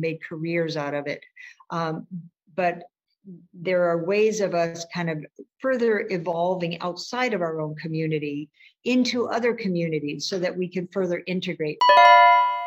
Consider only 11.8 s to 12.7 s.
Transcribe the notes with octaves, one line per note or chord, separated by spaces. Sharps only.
B5
D5
F5
B5